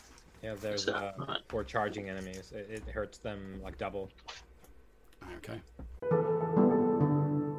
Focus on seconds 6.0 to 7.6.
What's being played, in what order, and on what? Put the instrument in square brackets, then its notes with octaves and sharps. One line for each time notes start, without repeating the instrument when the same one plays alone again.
[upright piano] B4
[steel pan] E3 [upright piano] A4
[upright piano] A4
[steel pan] G3 B3 E4
[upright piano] A4
[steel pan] D3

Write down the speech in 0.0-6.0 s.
Yeah, there's So, uh, for charging enemies. It, it hurts them like double, Okay.